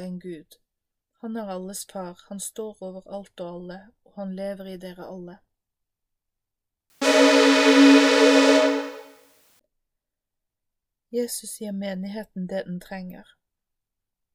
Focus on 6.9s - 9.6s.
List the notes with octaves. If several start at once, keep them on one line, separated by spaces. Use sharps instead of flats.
C#4 A4 B4 D#5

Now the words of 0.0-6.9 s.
og én Gud. Han er alles far, han står over alt og alle, og han lever i dere alle.